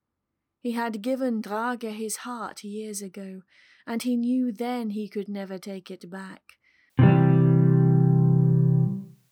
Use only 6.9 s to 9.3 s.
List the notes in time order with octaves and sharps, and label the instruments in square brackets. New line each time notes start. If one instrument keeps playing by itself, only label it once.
[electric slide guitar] C3 E3 G3